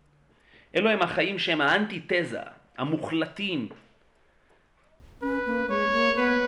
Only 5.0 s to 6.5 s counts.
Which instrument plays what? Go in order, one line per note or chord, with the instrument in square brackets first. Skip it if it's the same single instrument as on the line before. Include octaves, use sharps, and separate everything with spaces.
[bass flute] C#4 [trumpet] B4
[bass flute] A#3
[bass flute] G#3 [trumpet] C#5
[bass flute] A#3
[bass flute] B3 [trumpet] B4